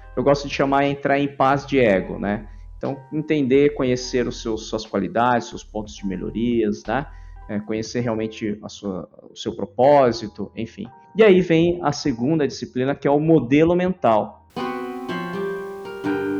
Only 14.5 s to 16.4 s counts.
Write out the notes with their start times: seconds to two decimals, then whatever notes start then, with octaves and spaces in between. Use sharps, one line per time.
14.56 B3 C4 F#4 B4
15.09 F3 C5 C#5 E5
15.33 G3 G4
15.85 A#4
16.04 G2 D3 A#4 G5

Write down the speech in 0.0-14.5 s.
eu gosto de chamar entrar em paz de ego, né? Então, entender, conhecer os seus, suas qualidades, seus pontos de melhorias, né? É, conhecer realmente sua, o seu propósito, enfim. E aí vem a segunda disciplina, que é o modelo mental.